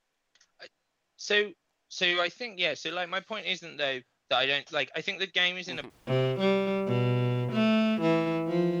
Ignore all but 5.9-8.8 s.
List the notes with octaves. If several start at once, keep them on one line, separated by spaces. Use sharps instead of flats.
C3
G3
B2
A3
E3
F3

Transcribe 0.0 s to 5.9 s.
So, so I think yeah. So like, my point isn't though that I don't like. I think the game is in a mm-hmm.